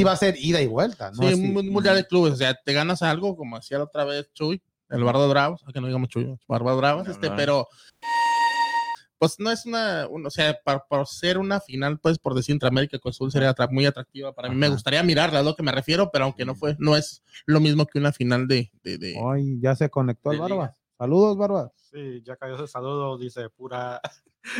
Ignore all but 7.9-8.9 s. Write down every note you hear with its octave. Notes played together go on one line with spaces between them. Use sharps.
A#5